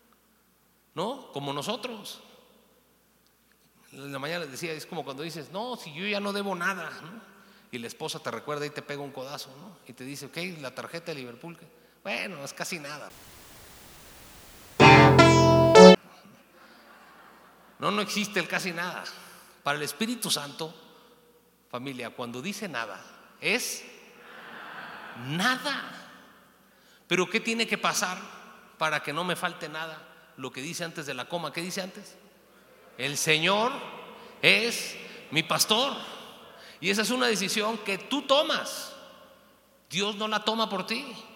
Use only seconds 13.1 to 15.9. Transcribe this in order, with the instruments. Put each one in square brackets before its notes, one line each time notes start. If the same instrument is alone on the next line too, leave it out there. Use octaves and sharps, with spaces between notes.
[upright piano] F1 A4 [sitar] A2 D3
[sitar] E4
[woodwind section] F#3 [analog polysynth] A4